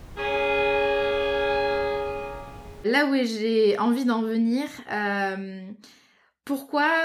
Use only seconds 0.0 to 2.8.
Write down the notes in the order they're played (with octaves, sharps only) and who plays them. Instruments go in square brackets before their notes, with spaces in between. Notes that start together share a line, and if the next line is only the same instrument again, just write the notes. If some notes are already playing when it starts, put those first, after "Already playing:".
[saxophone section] A#3 C#4 G#4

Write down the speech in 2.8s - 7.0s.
là où j'ai envie d'en venir. Euh, pourquoi